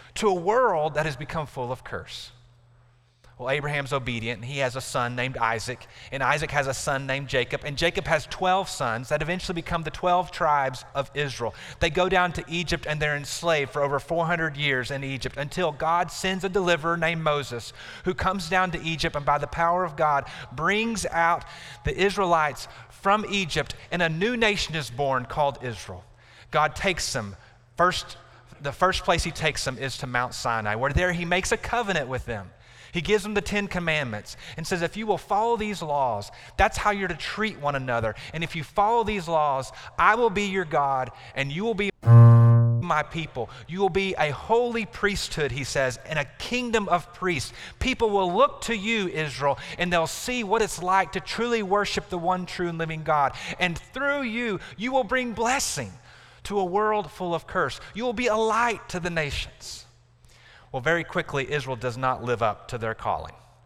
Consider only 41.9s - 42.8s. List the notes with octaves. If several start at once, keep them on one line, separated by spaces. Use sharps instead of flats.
A#2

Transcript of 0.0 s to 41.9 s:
to a world that has become full of curse. Well, Abraham's obedient, and he has a son named Isaac, and Isaac has a son named Jacob, and Jacob has 12 sons that eventually become the 12 tribes of Israel. They go down to Egypt and they're enslaved for over 400 years in Egypt until God sends a deliverer named Moses who comes down to Egypt and by the power of God brings out the Israelites from Egypt, and a new nation is born called Israel. God takes them first the first place he takes them is to Mount Sinai, where there he makes a covenant with them. He gives them the Ten Commandments and says, if you will follow these laws, that's how you're to treat one another. And if you follow these laws, I will be your God and you will be